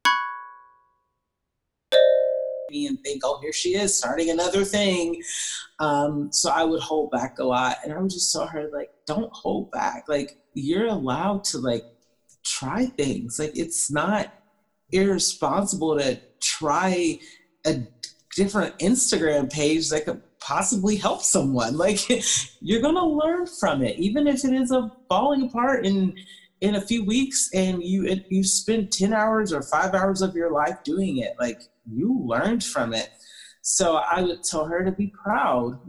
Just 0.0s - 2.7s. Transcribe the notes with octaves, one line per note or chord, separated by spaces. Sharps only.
B5 C#6 F#6 G#6 C#7
C5 D5 D#5